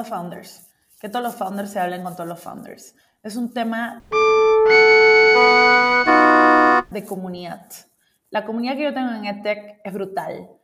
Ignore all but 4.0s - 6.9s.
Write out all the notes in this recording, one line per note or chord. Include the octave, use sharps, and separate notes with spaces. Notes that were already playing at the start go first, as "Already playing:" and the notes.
A4 D6
F#5 C#7
B3 B4
B3 D#4 F4 F#4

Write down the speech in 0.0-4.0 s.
founders, que todos los founders se hablen con todos los founders. Es un tema